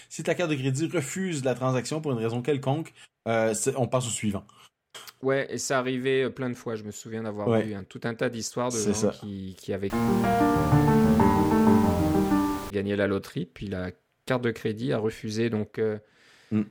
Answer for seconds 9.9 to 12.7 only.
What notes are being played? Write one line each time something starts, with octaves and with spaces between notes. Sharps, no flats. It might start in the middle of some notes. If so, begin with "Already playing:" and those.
A#2
G3
A#3
D4
D#2
D3
A3
D#2
G2
D#3
A3
G2
F2
D#3
G3
D4